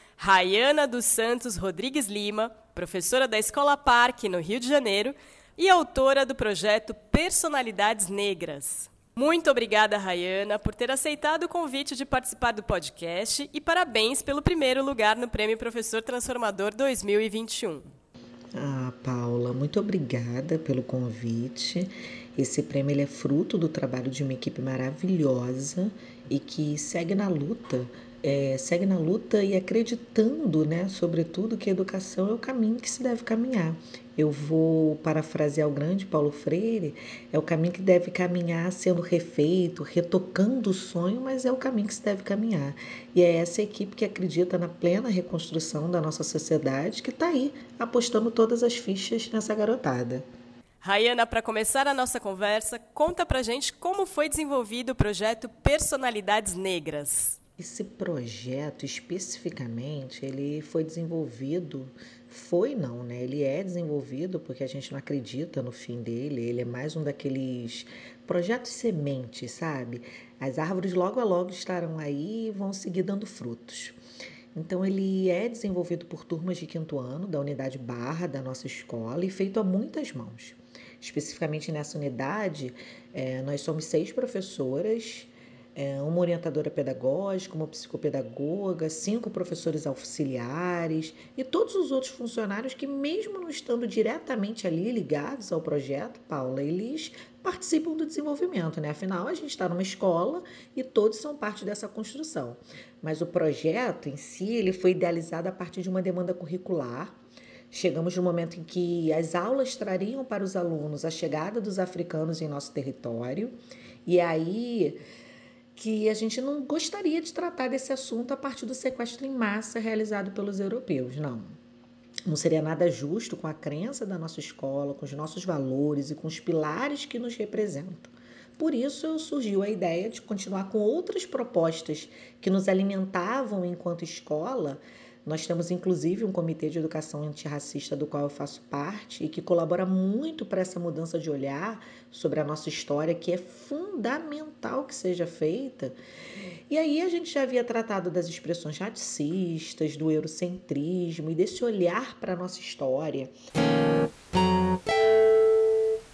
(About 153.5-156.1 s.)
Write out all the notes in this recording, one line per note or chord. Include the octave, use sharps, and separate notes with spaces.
B2 D#3 F3 A3 A#3 C#4
F2 F#3 A#5
A4 E5 G5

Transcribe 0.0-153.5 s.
Rayana dos Santos Rodrigues Lima, professora da Escola Parque, no Rio de Janeiro, e autora do projeto Personalidades Negras. Muito obrigada, Rayana, por ter aceitado o convite de participar do podcast e parabéns pelo primeiro lugar no Prêmio Professor Transformador 2021. Ah, Paula, muito obrigada pelo convite. Esse prêmio ele é fruto do trabalho de uma equipe maravilhosa e que segue na luta é, segue na luta e acreditando, né, sobretudo, que a educação é o caminho que se deve caminhar. Eu vou parafrasear o grande Paulo Freire: é o caminho que deve caminhar sendo refeito, retocando o sonho, mas é o caminho que se deve caminhar. E é essa equipe que acredita na plena reconstrução da nossa sociedade que está aí apostando todas as fichas nessa garotada. Rayana, para começar a nossa conversa, conta pra gente como foi desenvolvido o projeto Personalidades Negras. Esse projeto especificamente, ele foi desenvolvido, foi não, né? Ele é desenvolvido porque a gente não acredita no fim dele, ele é mais um daqueles projetos sementes, sabe? As árvores logo a logo estarão aí e vão seguir dando frutos. Então, ele é desenvolvido por turmas de quinto ano da unidade Barra da nossa escola e feito a muitas mãos. Especificamente nessa unidade, é, nós somos seis professoras uma orientadora pedagógica, uma psicopedagoga, cinco professores auxiliares e todos os outros funcionários que, mesmo não estando diretamente ali ligados ao projeto, Paula, eles participam do desenvolvimento, né? Afinal, a gente está numa escola e todos são parte dessa construção. Mas o projeto em si, ele foi idealizado a partir de uma demanda curricular Chegamos no momento em que as aulas trariam para os alunos a chegada dos africanos em nosso território, e aí que a gente não gostaria de tratar desse assunto a partir do sequestro em massa realizado pelos europeus, não. Não seria nada justo com a crença da nossa escola, com os nossos valores e com os pilares que nos representam. Por isso surgiu a ideia de continuar com outras propostas que nos alimentavam enquanto escola nós temos inclusive um comitê de educação antirracista do qual eu faço parte e que colabora muito para essa mudança de olhar sobre a nossa história, que é fundamental que seja feita. E aí a gente já havia tratado das expressões racistas, do eurocentrismo e desse olhar para a nossa história,